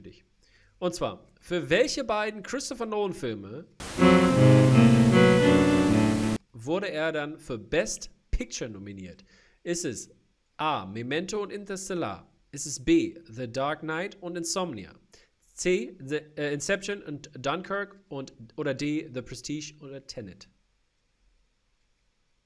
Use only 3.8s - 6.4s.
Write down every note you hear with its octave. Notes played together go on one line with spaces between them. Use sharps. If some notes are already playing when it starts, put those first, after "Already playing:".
F2 F#3 C4
G#2 C3
A2 A#3
F#3 B4
F#2 D4
A2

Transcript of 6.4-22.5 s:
wurde er dann für Best Picture nominiert? Ist es A. Memento und Interstellar? Ist es B. The Dark Knight und Insomnia? C. The, äh, Inception und Dunkirk und oder D. The Prestige oder Tenet?